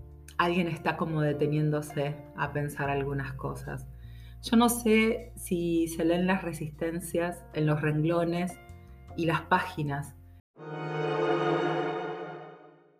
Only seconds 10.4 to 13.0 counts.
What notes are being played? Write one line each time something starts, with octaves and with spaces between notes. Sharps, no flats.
D3 D#3 F3 G#4 D#5 F#5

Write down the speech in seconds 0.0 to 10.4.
alguien está como deteniéndose a pensar algunas cosas. Yo no sé si se leen las resistencias en los renglones y las páginas